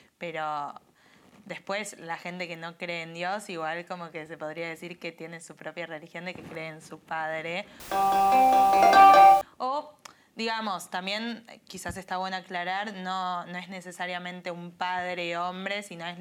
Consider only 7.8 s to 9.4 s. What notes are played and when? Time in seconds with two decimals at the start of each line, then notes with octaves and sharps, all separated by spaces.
7.91 G3
8.12 G3
8.32 C4
8.53 G3
8.73 G3
8.83 F5
8.93 D4 D5 G5
9.13 F3 D5 G5